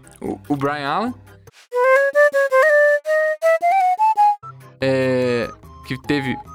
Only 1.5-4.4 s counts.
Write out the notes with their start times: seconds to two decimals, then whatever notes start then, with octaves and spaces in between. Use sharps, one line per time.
1.73 B4
1.84 C5
1.96 C#5
2.14 D5
2.33 C#5
2.51 C5
2.63 D#5
2.69 D5
3.06 D#5
3.43 E5
3.62 F5
3.72 G5
3.81 F#5
3.99 A5
4.17 G#5